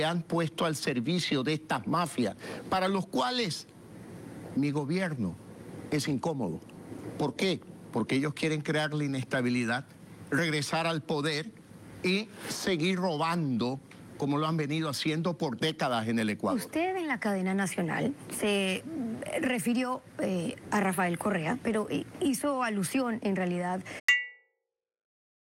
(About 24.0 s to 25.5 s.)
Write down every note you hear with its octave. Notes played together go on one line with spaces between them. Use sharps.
B6 C#7 F7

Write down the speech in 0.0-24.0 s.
han puesto al servicio de estas mafias, para los cuales mi gobierno es incómodo. ¿Por qué? Porque ellos quieren crear la inestabilidad, regresar al poder y seguir robando como lo han venido haciendo por décadas en el Ecuador. Usted en la cadena nacional se refirió eh, a Rafael Correa, pero hizo alusión en realidad